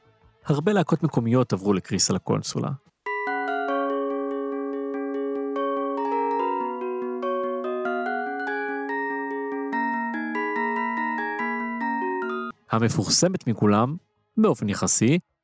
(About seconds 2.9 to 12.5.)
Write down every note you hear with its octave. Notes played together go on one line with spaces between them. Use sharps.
G#4 B5 B6
C#4 F#5 F#6
G#4 F5 F6
C#4 C#5 C#6
G#4
C#4
G#4
C#4
G#4
C#4
G#4
C#4
G#4 C#5 C#6
C#4
G#4 A#5
G#5
A#4 A#5
C#4
A#5
F#4 B4 B5
B3
F#4
B3
F#4 C#5 C#6
B3
F#4 D#5 D#6
B3 F5 F6
G#4 F#5 F#6
C#4
F#6
G#4 G#5 G#6
C#4
G#4 A#5 A#6
C#4
G#4
C#4
A#3 A#5 A#6
A#3
D#4 G#5 G#6
G#4 B5 B6
A#3 A#5 A#6
A#3 B5 B6
D#4 A#5 A#6
G#4 G#5 G#6
A#3 B5 B6
A#3
C#4 A#5 A#6
F#4
A#3 F6
D#6